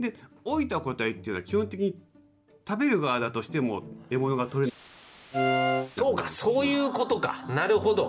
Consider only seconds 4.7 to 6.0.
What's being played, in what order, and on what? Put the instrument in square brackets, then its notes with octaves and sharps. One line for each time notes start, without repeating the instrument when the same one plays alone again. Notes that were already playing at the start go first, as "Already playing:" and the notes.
[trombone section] C3 [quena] F5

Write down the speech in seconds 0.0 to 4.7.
で老いた個体っていうのは基本的に食べる側だとしても獲物が取れない。